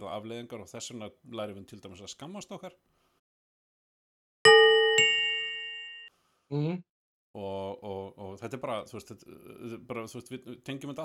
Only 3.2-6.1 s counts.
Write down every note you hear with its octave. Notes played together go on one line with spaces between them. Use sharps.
A4 G#5 A#6 F#7
C#7 F7